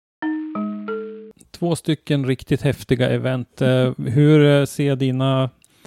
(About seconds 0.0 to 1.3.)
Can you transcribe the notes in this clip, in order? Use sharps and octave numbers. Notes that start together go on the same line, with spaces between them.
D#4
G#3
A4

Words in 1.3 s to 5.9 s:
två stycken riktigt häftiga event. Eh, hur eh, ser dina